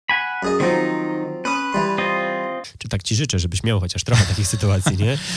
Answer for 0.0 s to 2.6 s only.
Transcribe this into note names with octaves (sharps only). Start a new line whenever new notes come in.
F#5 G#5 B5
F#2 G#4 D#5
D#3 F3 F#3 C4 D#4
C#4 B4 B5 D#6
E3 G3 C6
C4 F4 D#5